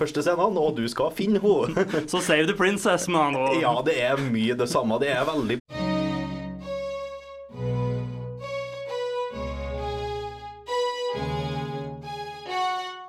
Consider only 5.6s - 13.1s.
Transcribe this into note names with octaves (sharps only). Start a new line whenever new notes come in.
C#2 C#3 F#3 D#4 D#5
C#5
B1 B2 G#3 B4
C#5
B4
C#2 B2 G#3 C#5
G#4 G#5
B4 B5
D#2 C#3 G#3 G#4 G#5
G#4 G#5
F#4 F#5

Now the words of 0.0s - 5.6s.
første scenene, og du skal finne henne. Så save the princess, med. Ja, det er mye det samme. Det er veldig